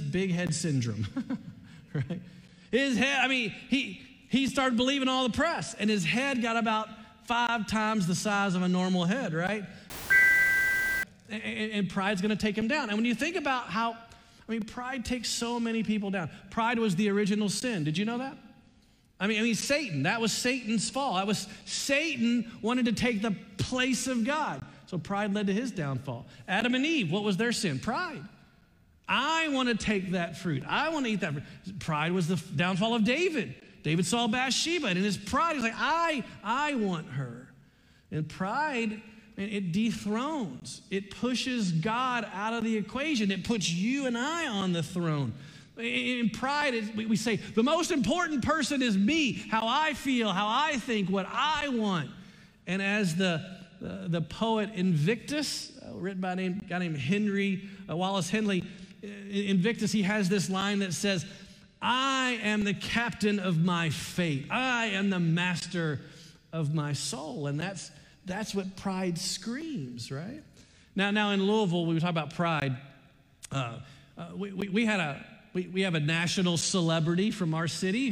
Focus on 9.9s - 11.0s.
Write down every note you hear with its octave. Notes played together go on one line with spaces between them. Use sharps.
G6 B6 C#7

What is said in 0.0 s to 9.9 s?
Big head syndrome. right? His head, I mean, he, he started believing all the press, and his head got about five times the size of a normal head, right?